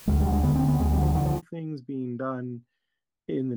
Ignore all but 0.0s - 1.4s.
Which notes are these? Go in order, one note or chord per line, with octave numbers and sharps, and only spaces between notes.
D2 G#3
G3
D3
G#3
D3 B3
C4
D2
B3
D2 G#3
G3
D3
F3
D3 D#3
F3